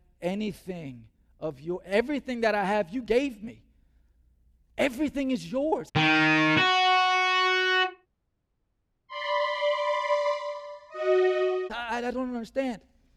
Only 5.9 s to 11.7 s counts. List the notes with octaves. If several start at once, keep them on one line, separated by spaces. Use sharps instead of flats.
D#3
F#4
D5 B5 C6
F#4 D#5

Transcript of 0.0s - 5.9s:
anything of your, everything that I have, you gave me. Everything is yours.